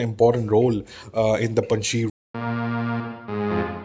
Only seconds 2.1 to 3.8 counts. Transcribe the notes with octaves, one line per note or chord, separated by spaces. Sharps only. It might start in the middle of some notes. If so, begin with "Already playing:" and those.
A#2
G#2
F2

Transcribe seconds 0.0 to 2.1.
important role uh, in the Panjshir